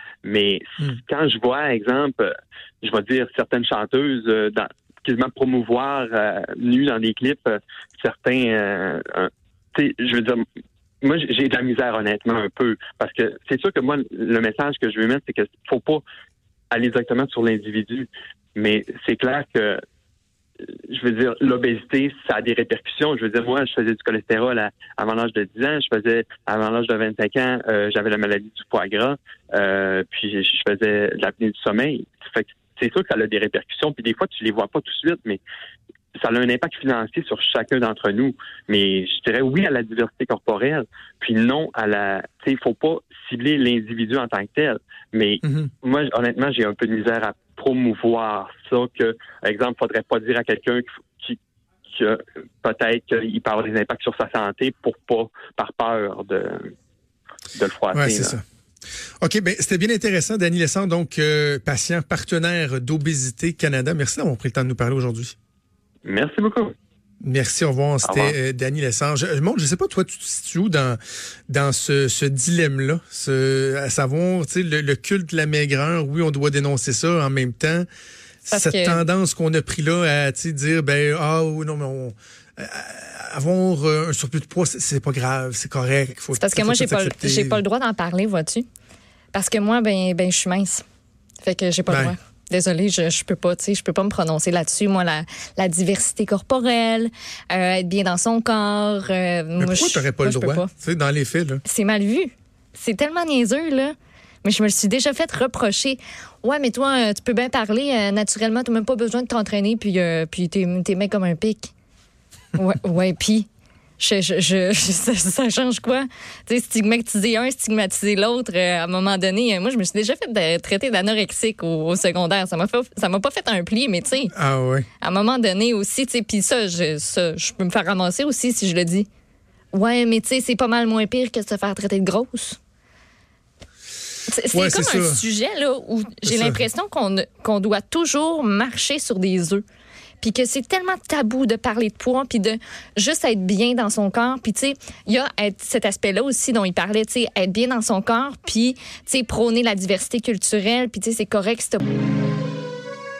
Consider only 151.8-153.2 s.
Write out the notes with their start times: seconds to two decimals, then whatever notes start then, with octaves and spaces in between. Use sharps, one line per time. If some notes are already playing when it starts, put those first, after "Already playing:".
Already playing: C3 D#3 G#3 C#4
151.92 C5
152.38 B4
152.82 C#5